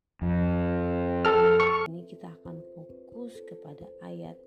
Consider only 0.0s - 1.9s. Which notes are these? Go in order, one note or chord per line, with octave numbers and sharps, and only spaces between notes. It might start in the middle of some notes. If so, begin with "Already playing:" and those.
F2
A4 F6
C#6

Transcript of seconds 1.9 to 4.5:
ini kita akan fokus kepada ayat